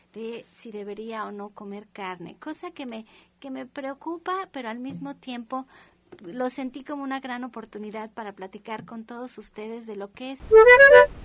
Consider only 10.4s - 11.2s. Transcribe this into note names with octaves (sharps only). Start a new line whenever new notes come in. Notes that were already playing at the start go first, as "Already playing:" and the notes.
A4
B4
C#5
B4 D5